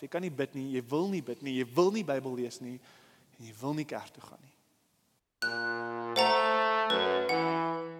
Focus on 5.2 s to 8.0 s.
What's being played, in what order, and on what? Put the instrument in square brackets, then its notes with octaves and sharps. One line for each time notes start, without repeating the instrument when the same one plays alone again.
[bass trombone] A#2 [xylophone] F#6
[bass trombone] A3 [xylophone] C5 F#5 A#5
[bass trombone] F#2 [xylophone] B4
[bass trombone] E3 [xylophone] F#5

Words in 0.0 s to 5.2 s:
Jy kan nie bid nie, jy wil nie bid nie, jy wil nie Bybel lees nie en jy wil nie kerk toe gaan nie.